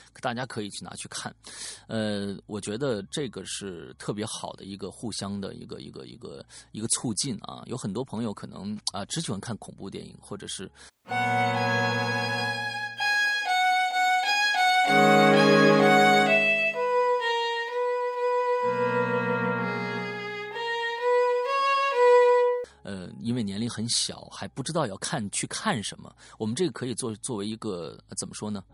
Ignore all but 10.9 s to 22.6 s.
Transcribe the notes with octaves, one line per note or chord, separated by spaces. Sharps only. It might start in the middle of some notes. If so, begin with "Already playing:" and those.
A#2 F#3 B3 F#5
G#5
G#5
F#5
F#5
G#5
F#5
D#3 G#3 C#4 F#5
G#5
F#5
E5
B4
A#4
B4
B4
B2 F#3 A#3
G#4
A#4
B4
C#5
B4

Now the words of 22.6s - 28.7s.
呃因为年龄很小还不知道要看去看什么，我们这个可以作作为一个怎么说呢？